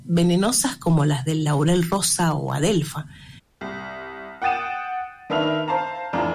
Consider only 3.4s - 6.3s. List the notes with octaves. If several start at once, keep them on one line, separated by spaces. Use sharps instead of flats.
C2
F#5 G5 D#6 A6 D#7 E7
D#3 D4 B4 E5 F6 F7
C5 F5 A5 A#5
F1 E3 D4 F4 A#5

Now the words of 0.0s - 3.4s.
venenosas como las del laurel rosa o adelfa,